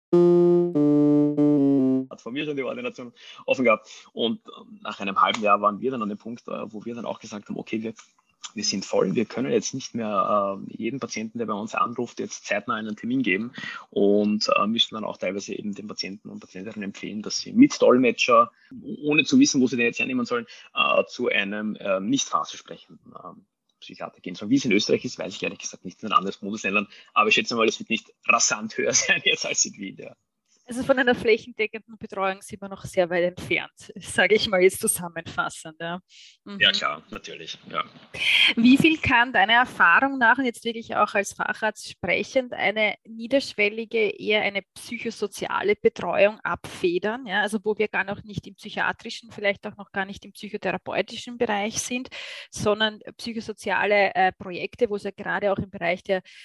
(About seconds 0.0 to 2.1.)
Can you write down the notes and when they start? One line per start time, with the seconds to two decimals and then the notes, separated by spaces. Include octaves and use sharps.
0.13 F3
0.75 D3
1.37 D3
1.58 C#3
1.79 C3